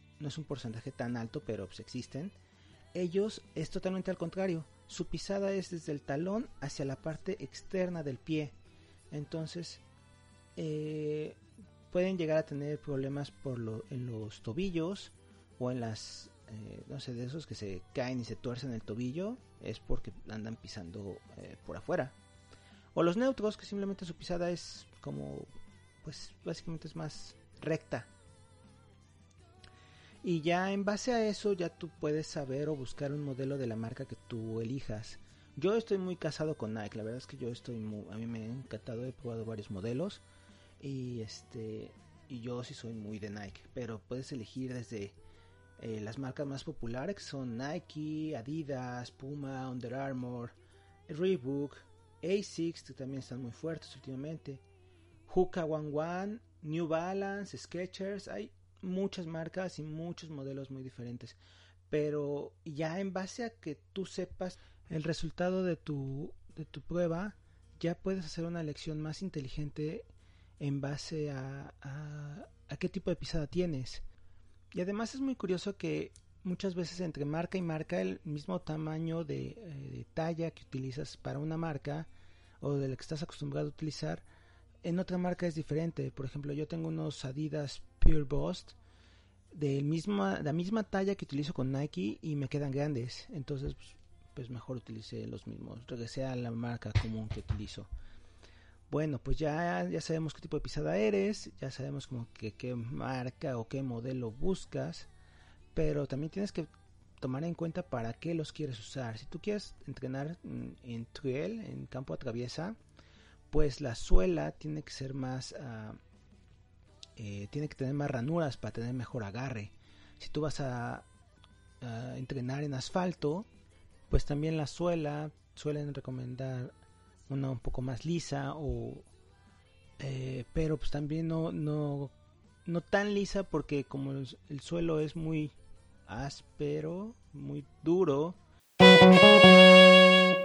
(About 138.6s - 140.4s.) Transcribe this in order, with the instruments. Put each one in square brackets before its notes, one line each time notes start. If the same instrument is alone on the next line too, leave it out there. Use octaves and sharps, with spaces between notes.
[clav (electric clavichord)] F#3 [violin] B4
[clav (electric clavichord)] F#3
[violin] C#5
[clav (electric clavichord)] G#3
F#3